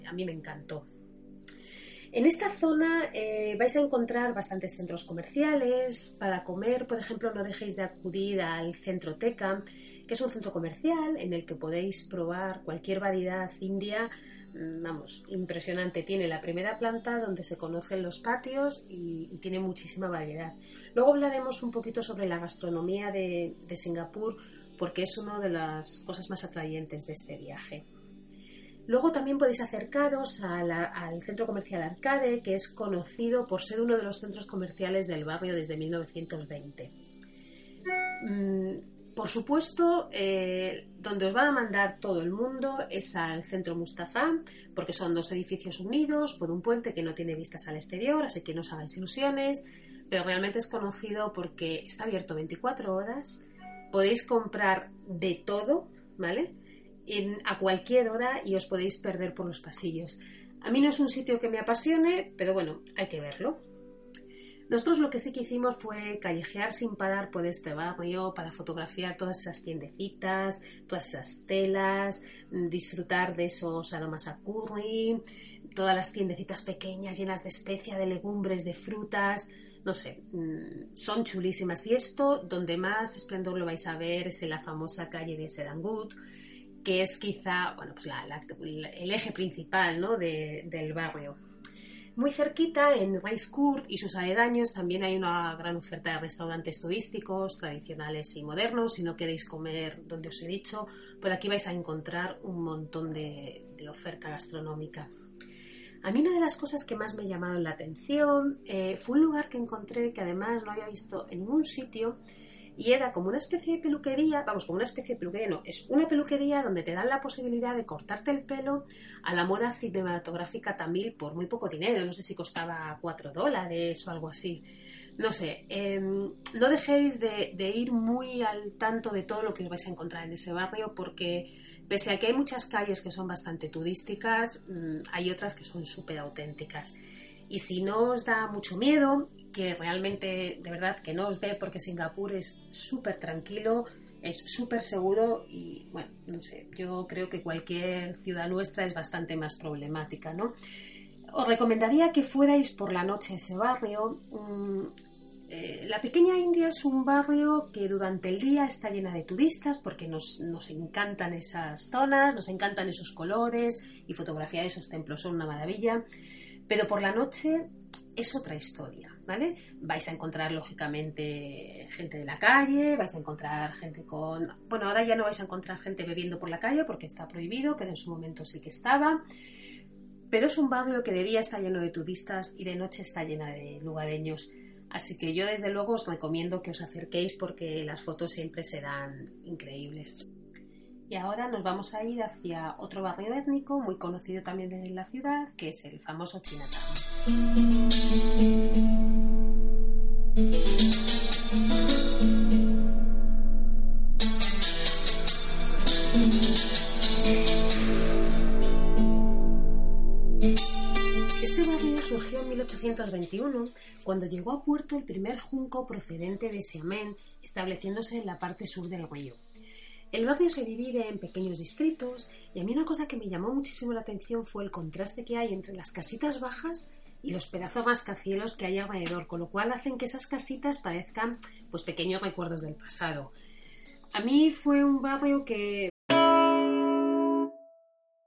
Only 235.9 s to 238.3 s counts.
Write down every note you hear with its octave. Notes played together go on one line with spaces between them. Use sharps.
C#4 E4 G#4 D5